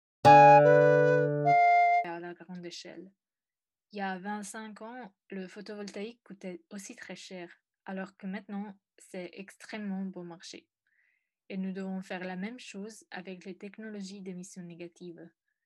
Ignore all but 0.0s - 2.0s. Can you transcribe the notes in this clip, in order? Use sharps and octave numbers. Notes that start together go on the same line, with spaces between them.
D3 G#5
B4
F5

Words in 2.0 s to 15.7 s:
à la grande échelle. Il y a 25 ans, le photovoltaïque coûtait aussi très cher, alors que maintenant, c'est extrêmement bon marché. Et nous devons faire la même chose avec les technologies d'émissions négatives,